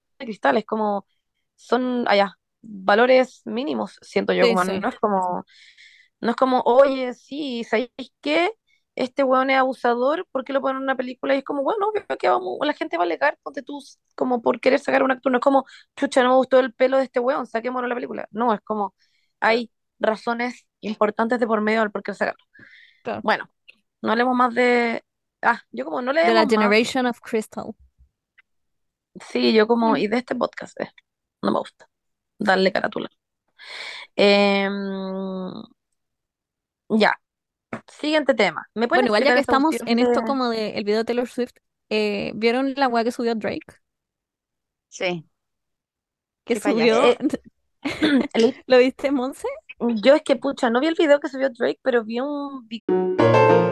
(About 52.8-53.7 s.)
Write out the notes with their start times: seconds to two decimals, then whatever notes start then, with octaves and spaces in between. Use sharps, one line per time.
52.89 F#3
53.19 A#2 A#4 C#5
53.34 A4 C5
53.49 F3 A#4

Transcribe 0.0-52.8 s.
cristales, como son allá, valores mínimos, siento yo, sí, como sí. no es como, no es como, oye, sí, ¿sabéis qué? Este hueón es abusador, ¿por qué lo ponen en una película? Y es como, bueno, obvio que vamos, la gente va a alegar, ponte tú, como por querer sacar un actor, no es como, chucha, no me gustó el pelo de este hueón, saquémoslo la película. No, es como, hay razones importantes de por medio al por qué sacarlo. Claro. Bueno, no hablemos más de, ah, yo como no De la más, Generation of Crystal. sí, yo como, Mm. y de este podcast, eh, no me gusta, darle carátula. Em, ya, siguiente tema. ¿Me Bueno, igual ya que esta estamos en esto de... como de el video de Taylor Swift, eh, ¿vieron la weá que subió Drake? Sí, Que subió, Eh, ¿lo viste, Monse? yo es que, pucha, no vi el video que subió Drake, pero vi un, vi